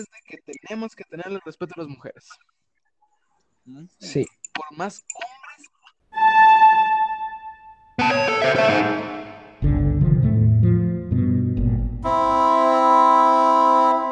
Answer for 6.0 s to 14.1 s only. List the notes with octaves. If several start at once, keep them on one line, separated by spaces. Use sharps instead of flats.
A5
B3 A5
C#5
A4
C5 E5
A4 E5
D#4 G#4
G1 C#2 D3
C3 D#3 F3
E2 A2 A3
F3
G2 B2
G1 A#2
C4 E4